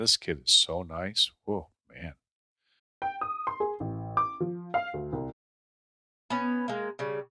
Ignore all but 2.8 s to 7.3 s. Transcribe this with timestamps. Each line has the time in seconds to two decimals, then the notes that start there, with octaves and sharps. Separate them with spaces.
3.02 G5
3.21 D#6
3.47 C6
3.60 G#4
3.80 A1
4.17 D6
4.40 F3
4.74 F5
4.94 D2
5.13 C2
6.30 B3 C#4
6.68 G#3 A#3
6.99 C#3 G3